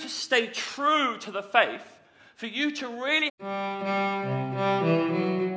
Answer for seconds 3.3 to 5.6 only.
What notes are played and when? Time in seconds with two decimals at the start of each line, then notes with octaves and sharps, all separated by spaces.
3.42 G3
3.84 G3
4.27 C3
4.55 G3
4.84 E3
5.12 F#3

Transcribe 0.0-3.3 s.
to stay true to the faith, for you to really